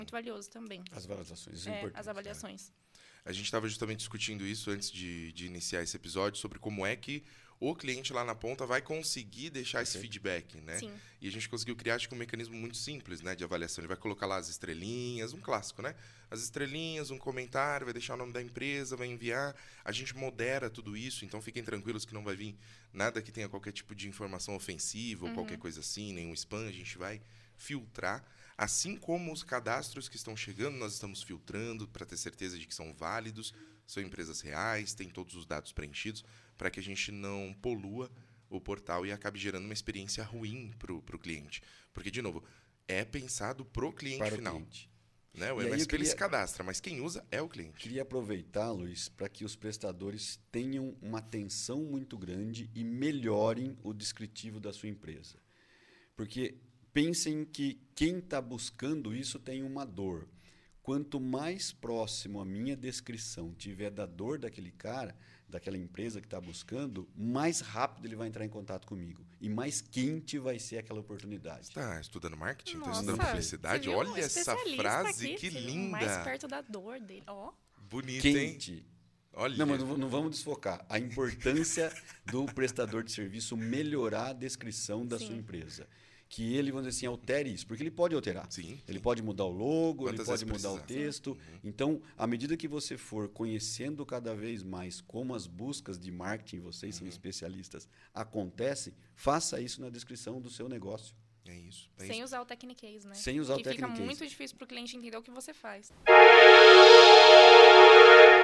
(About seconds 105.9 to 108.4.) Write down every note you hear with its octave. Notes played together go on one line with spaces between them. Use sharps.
F#4 A4 A#4 D#5 F5 G#5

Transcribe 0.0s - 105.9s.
muito valioso também. As avaliações, é, é As avaliações. Né? A gente estava justamente discutindo isso antes de, de iniciar esse episódio, sobre como é que o cliente lá na ponta vai conseguir deixar esse feedback, né? Sim. E a gente conseguiu criar acho que um mecanismo muito simples, né, de avaliação. Ele vai colocar lá as estrelinhas, um clássico, né? As estrelinhas, um comentário, vai deixar o nome da empresa, vai enviar. A gente modera tudo isso, então fiquem tranquilos que não vai vir nada que tenha qualquer tipo de informação ofensiva ou uhum. qualquer coisa assim, nenhum spam, a gente vai filtrar. Assim como os cadastros que estão chegando, nós estamos filtrando para ter certeza de que são válidos, são empresas reais, têm todos os dados preenchidos para que a gente não polua o portal e acabe gerando uma experiência ruim para o cliente. Porque, de novo, é pensado para o cliente final. Cliente. Né? O e MSP queria, ele se cadastra, mas quem usa é o cliente. Queria aproveitar, Luiz, para que os prestadores tenham uma atenção muito grande e melhorem o descritivo da sua empresa. Porque pensem que quem está buscando isso tem uma dor. Quanto mais próximo a minha descrição tiver da dor daquele cara, daquela empresa que está buscando, mais rápido ele vai entrar em contato comigo. E mais quente vai ser aquela oportunidade. Está estudando marketing? Está estudando publicidade? Olha essa frase, aqui, que linda! Mais perto da dor dele. Ó. Oh. Bonito, Quente. Hein? Olha. Não, mas não vamos desfocar. A importância do prestador de serviço melhorar a descrição da Sim. sua empresa que ele, vamos dizer assim, altere isso, porque ele pode alterar. Sim, ele pode mudar o logo, Quantas ele pode mudar precisar. o texto. Uhum. Então, à medida que você for conhecendo cada vez mais como as buscas de marketing, vocês uhum. são especialistas, acontecem, faça isso na descrição do seu negócio. É isso. É Sem isso. usar o Technicase, né? Sem usar que o Technicase. fica muito difícil para o cliente entender o que você faz.